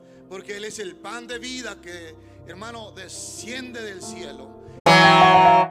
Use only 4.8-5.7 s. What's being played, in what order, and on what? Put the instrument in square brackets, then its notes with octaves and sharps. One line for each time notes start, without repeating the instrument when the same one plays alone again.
[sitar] E3 F#3 [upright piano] G#5
[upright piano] G5
F#5
F#5
F5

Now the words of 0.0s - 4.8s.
Porque Él es el pan de vida que, hermano, desciende del cielo.